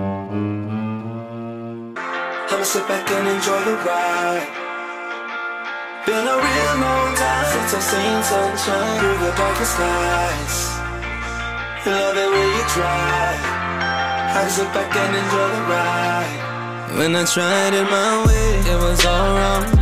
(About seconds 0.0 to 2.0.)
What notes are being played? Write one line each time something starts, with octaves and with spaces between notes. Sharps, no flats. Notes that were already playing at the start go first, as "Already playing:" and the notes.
Already playing: G2
G#2
A2
A#2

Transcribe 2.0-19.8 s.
I'ma sit back and enjoy the ride. Been a real long time since I've seen sunshine through the darkest nights. Love it when you try. I sit back and enjoy the ride. When I tried it my way, it was all wrong.